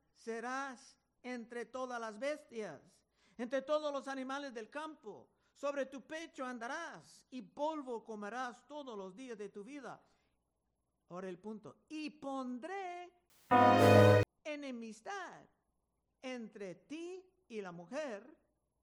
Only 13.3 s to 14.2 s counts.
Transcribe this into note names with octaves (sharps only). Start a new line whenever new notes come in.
G#2 B3 C4 D#4 F4 D#5
D3 B4